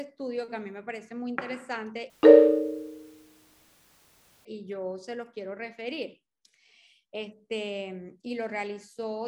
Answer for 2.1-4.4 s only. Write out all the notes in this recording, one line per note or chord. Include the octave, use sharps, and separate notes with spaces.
D#4 A4 A#4 C#5 D5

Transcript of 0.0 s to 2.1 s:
estudio que a mí me parece muy interesante